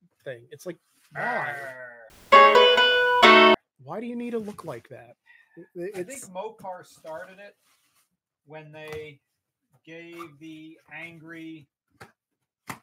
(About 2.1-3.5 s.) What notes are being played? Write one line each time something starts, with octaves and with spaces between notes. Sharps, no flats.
A3 D#4 G#4 C#5
B4
B4
A3 D#4 F#4 A4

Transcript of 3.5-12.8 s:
Why do you need to look like that? I- I think Mopar started it when they gave the angry